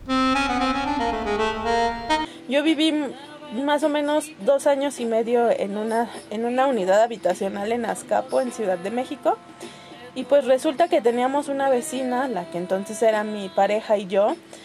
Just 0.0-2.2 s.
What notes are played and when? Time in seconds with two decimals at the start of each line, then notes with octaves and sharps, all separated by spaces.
0.09 C4
0.35 C#4
0.49 B3
0.60 C4
0.73 C#4
0.86 D4
1.00 A#3
1.12 A3
1.25 G#3
1.38 A3
1.64 A#3
2.10 D#4